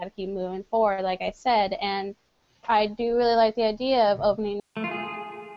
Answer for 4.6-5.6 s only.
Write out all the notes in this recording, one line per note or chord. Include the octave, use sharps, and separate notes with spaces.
A3
F4
G#4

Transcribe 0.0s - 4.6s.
got to keep moving forward, like I said, and I do really like the idea of opening